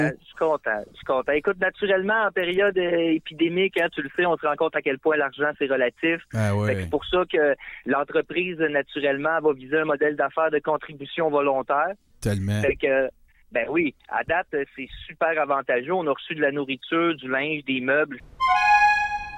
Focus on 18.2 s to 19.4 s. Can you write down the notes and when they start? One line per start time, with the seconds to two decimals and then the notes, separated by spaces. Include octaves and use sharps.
18.41 C6
18.48 F#5
18.54 G#5